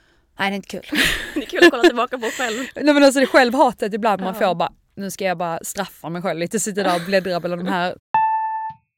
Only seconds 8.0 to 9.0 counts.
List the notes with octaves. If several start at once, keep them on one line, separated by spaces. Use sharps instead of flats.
A5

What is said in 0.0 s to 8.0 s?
Nej det är inte kul. Det är kul att kolla tillbaka på själv. Nej men alltså det självhatet ibland man Ja. får bara nu ska jag bara straffa mig själv lite, sitta där och bläddra bland de här.